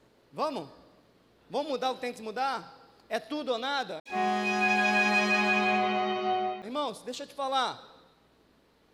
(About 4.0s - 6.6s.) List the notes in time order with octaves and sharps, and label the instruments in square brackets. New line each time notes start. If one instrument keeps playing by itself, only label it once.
[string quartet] G#3 [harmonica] F#4 D#5 F#5 [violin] G#5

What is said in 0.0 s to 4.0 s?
Vamos? Vamos mudar o que tem que mudar? É tudo ou nada?